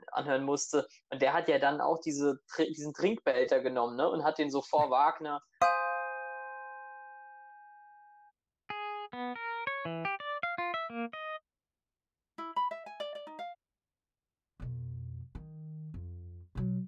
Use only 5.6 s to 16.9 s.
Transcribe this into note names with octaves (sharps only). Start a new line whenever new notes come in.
C5 F5 G#5 D#6 G6 D#7
G#4
B3
A#4
C#5
E3
G4
D5
F5
F4
E5
A#3
D#5
E4
B5
E5
G#5
D5
D5
D#4
F5
F2 B2
D#3
F2
B2 F#3